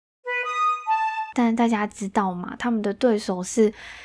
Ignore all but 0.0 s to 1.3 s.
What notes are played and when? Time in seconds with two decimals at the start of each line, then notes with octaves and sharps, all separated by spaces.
0.25 B4
0.44 D#6
0.87 A5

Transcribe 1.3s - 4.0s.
但大家知道吗？他们的对手是。